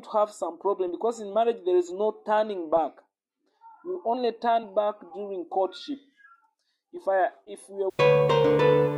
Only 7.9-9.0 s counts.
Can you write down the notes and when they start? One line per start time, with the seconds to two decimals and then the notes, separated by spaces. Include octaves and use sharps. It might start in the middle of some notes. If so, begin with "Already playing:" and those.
7.99 D2 B4 C#5
8.29 A#4 C5
8.44 D3
8.59 A4 B4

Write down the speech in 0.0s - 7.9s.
to have some problem because in marriage there is no turning back. You only turn back during courtship. If I if you're a